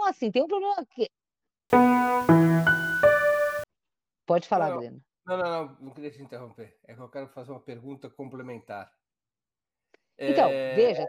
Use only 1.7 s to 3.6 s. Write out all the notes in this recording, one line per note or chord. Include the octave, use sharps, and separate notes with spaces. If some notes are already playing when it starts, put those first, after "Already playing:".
B3
E3
F#6
D5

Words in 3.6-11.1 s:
Pode falar, Breno. Não, não, não, não queria te interromper. É que eu quero fazer uma pergunta complementar. Então, é... veja,